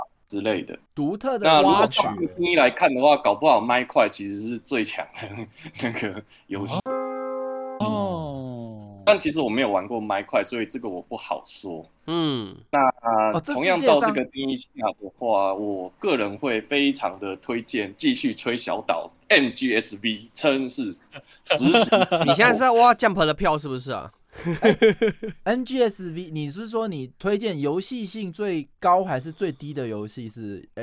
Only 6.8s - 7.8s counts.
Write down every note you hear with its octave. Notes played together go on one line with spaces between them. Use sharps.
C4 G#4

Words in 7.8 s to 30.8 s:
哦，但其实我没有玩过麦块，所以这个我不好说。嗯，那同样照这个定义下 的话，我个人会非常的推荐继续吹小岛 MGSV，称是 执行。你现在是在挖 Jump 的票是不是啊 NGSV，你是说你推荐游戏性最高还是最低的游戏是 NGSV？